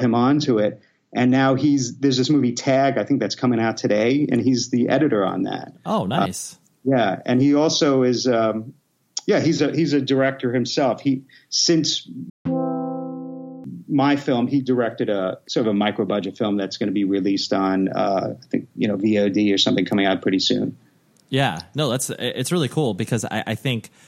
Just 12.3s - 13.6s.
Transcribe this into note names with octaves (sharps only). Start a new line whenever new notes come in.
E3 C4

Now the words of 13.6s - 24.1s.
my film, he directed a sort of a micro budget film that's going to be released on uh, I think you know VOD or something coming out pretty soon. Yeah, no, that's it's really cool because I, I think